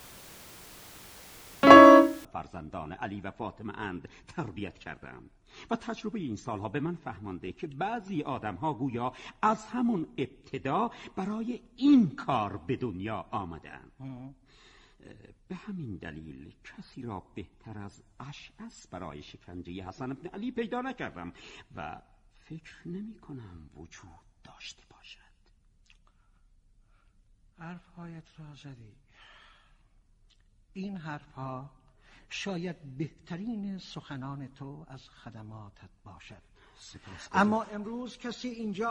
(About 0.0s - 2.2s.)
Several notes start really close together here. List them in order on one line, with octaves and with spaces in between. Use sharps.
C#4 E4 C#5 D#4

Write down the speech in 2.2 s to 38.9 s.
فرزندان علی و فاطمه اند تربیت کردم. و تجربه این سالها به من فهمانده که بعضی آدم ها گویا از همون ابتدا برای این کار به دنیا آمدن به همین دلیل کسی را بهتر از اشعس برای شکنجه حسن ابن علی پیدا نکردم و فکر نمی کنم وجود داشته باشد. حرفهایت را زدی. این حرفها شاید بهترین سخنان تو از خدماتت باشد. اما امروز کسی اینجا